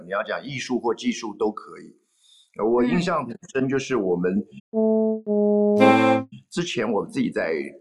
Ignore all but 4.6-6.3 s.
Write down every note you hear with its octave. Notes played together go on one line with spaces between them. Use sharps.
A3
G#3
A2 C4